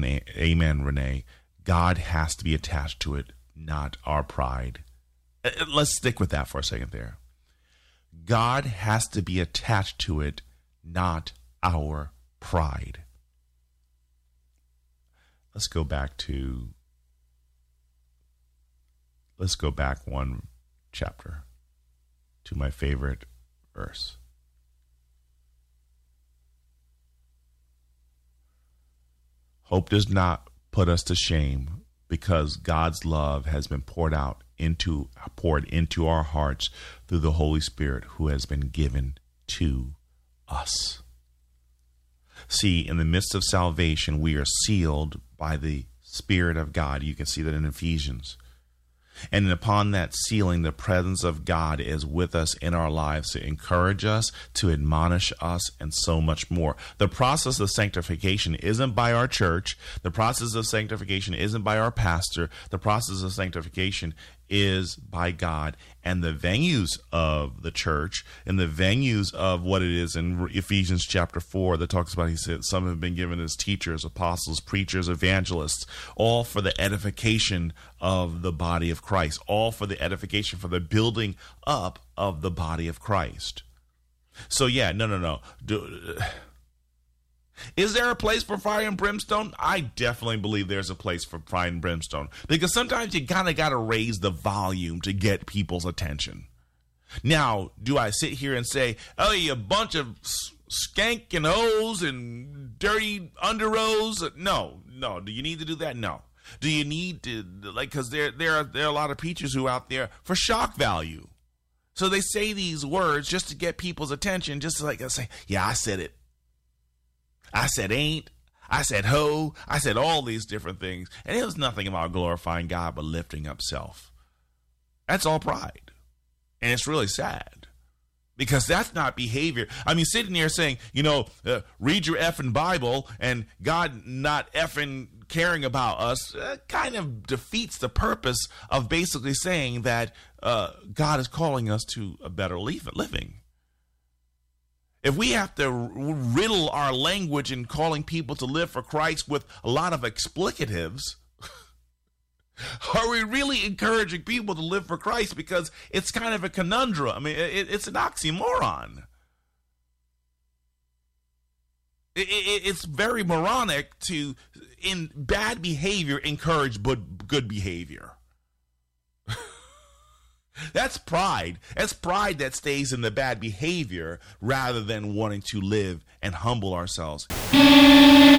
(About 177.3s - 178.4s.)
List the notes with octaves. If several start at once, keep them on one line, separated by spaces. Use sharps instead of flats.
C#4 D4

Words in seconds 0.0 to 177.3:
amen, Renee. God has to be attached to it, not our pride. Uh, let's stick with that for a second there. God has to be attached to it, not our pride. Let's go back to let's go back one chapter to my favorite verse. Hope does not put us to shame because God's love has been poured out into uh, poured into our hearts through the Holy Spirit who has been given to us. See, in the midst of salvation, we are sealed by the Spirit of God. You can see that in Ephesians. And upon that sealing, the presence of God is with us in our lives to encourage us, to admonish us, and so much more. The process of sanctification isn't by our church. The process of sanctification isn't by our pastor. The process of sanctification is by God and the venues of the church and the venues of what it is in Ephesians chapter 4 that talks about, he said, some have been given as teachers, apostles, preachers, evangelists, all for the edification of the body of Christ, all for the edification, for the building up of the body of Christ. So, yeah, no, no, no. Do, is there a place for fire and brimstone? I definitely believe there's a place for fire and brimstone because sometimes you kind of got to raise the volume to get people's attention. Now, do I sit here and say, "Oh, you a bunch of skank and hose and dirty underoos. No, no. Do you need to do that? No. Do you need to like because there there are there are a lot of preachers who out there for shock value. So they say these words just to get people's attention, just to like say, yeah, I said it. I said ain't. I said ho. I said all these different things. And it was nothing about glorifying God but lifting up self. That's all pride. And it's really sad because that's not behavior. I mean, sitting here saying, you know, uh, read your effing Bible and God not effing caring about us uh, kind of defeats the purpose of basically saying that uh, God is calling us to a better living. If we have to riddle our language in calling people to live for Christ with a lot of explicatives, are we really encouraging people to live for Christ? Because it's kind of a conundrum. I mean, it, it's an oxymoron. It, it, it's very moronic to, in bad behavior, encourage good behavior. That's pride. That's pride that stays in the bad behavior rather than wanting to live and humble ourselves